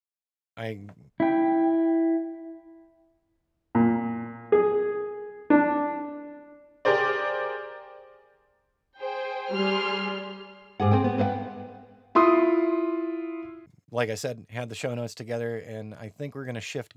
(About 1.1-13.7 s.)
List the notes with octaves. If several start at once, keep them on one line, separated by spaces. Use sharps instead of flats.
E4 G5
A#2
G#4
D4
G4 G#4 A#4 C5 D5
G#4 C5 G5
G3 G#4 C6 F6
G#2 G4 G#4 F#5
C4 G#4 C5 G5
B3
B4 C5 E5 F#5 G5
E4 F4 C6 D#6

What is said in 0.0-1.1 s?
I,